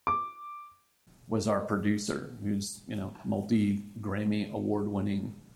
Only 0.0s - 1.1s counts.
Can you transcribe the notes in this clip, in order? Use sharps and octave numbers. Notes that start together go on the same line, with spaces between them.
D6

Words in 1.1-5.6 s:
was our producer, who's you know multi Grammy award winning,